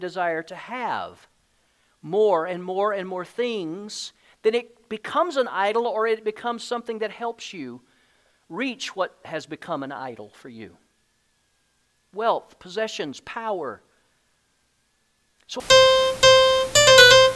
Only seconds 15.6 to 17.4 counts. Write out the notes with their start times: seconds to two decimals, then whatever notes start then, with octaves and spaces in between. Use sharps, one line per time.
15.70 C5
16.23 C5
16.75 D5
16.87 C5
16.98 B4
17.11 C5